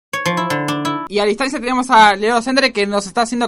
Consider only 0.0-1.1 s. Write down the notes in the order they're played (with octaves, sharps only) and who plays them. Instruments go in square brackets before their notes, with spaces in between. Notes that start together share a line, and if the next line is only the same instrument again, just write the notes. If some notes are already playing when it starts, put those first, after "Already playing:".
[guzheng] C#5
F3
E4
D3
D4
E4